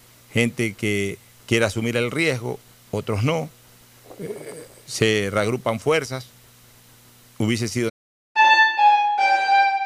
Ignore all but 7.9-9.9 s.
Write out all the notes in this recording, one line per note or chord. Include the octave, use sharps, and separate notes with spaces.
A5
G#5
G5